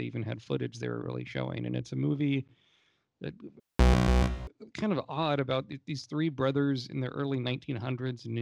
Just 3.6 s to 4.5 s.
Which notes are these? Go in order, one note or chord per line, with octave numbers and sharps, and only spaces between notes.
B1